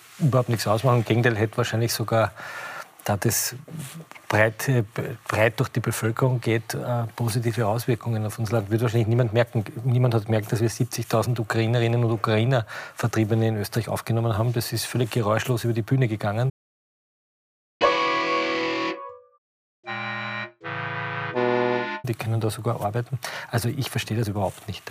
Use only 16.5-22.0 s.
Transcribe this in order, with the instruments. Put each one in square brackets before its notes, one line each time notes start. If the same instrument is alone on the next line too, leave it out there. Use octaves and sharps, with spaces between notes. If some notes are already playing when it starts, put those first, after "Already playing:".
[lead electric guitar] E4 F#4 [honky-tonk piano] B4 C#5 D6
[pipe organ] A#2 G#3 G5
A2 C#3 E3
[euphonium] B2 [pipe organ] G#3 D4 F4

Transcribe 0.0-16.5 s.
überhaupt nichts ausmachen. Im Gegenteil, hätte wahrscheinlich sogar da das breit, breit durch die Bevölkerung geht, äh, positive Auswirkungen auf unser Land. Wird wahrscheinlich niemand merken. Niemand hat gemerkt, dass wir 70.000 Ukrainerinnen und Ukrainer Vertriebene in Österreich aufgenommen haben. Das ist völlig geräuschlos über die Bühne gegangen.